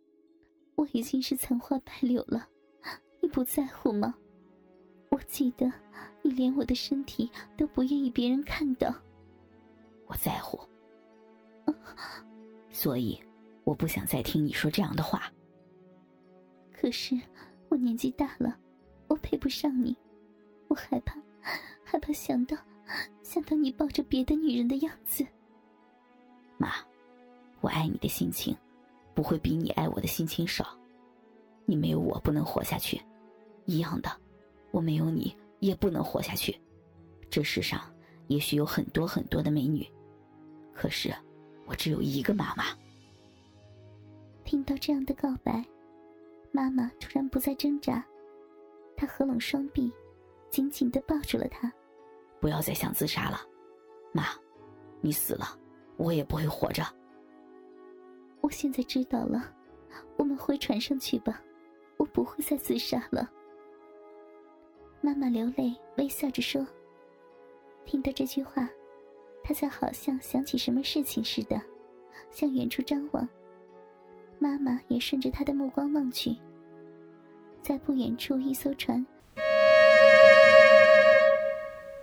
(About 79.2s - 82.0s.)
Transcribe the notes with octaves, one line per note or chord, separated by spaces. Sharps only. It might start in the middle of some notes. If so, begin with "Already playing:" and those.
C#5 D#5